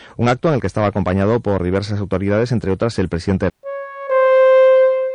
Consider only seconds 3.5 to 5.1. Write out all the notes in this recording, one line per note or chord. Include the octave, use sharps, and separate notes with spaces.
C#5
C5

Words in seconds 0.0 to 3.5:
Un acto en el que estaba acompañado por diversas autoridades, entre otras el presidente de